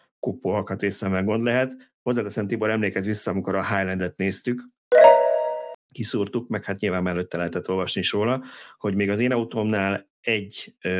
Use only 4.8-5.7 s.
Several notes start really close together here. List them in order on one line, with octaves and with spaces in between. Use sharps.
B4 D#5 E5 C#5 A#5